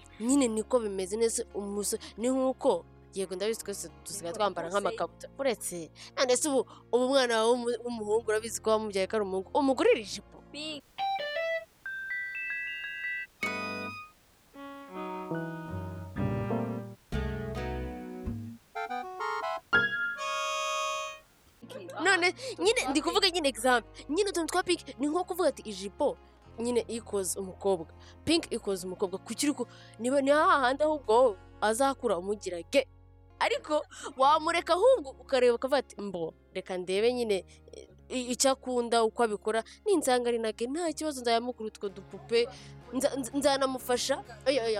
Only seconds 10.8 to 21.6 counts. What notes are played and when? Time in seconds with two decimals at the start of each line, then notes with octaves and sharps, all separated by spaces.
10.99 G5
11.20 D5
11.36 E5
11.86 G6
12.10 B6
12.35 E7
12.50 G#6
12.67 F7
12.84 G#6
13.04 B6
13.43 G2 A3 B3 B4 D#5 D#6 C#7
14.55 C#4
14.92 F#3 D#4
15.31 E3 D#4 F#6
15.67 F#2
16.16 C2 G2 A#2 C#3 G3
16.50 A3 A#3 C4
17.12 C2 F#2 G#3 A3
17.55 F#3 B3 D#4
18.25 G#2 A#3
18.76 A4 F5 G5
18.89 B3 F#5 G5
19.03 F#4
19.20 G#4 A4 A#5 C6 C#6 F6
19.42 E5 F#5 G#5 B5 C6
19.73 F6 G#6
20.18 C#5 D#5